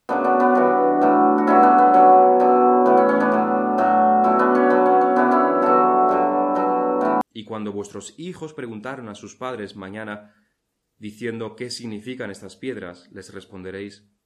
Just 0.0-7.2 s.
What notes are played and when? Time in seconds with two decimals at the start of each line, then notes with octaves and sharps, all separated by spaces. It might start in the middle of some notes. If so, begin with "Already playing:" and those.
0.09 F#2 C#3 F#3 B3 D4
0.24 B3 D4
0.40 B3 D4
0.55 G2 E3 D4 F#4
1.01 A2 F#3
1.38 F#4
1.47 G2 D3 F#3 C#4 E4
1.63 B3 D4
1.78 B3
1.94 B2 F#3 C#4
2.40 F#2 D3 F#3
2.86 A2 E3 B3
2.97 C#4
3.09 C#4
3.20 B3 D4
3.32 A2 F#3
3.78 A2 F#3
4.24 B2 F#3 C#4 E4
4.39 B3 D4
4.55 C#4
4.70 B2 F#3 B3
4.86 C#4
5.01 C#4
5.16 F#2 E3 B3 D4
5.31 C#4 E4
5.62 G2 D3 F#3 F#4 A4
6.09 G2 D3 F#3
6.55 B2 F#3
7.01 A2 E3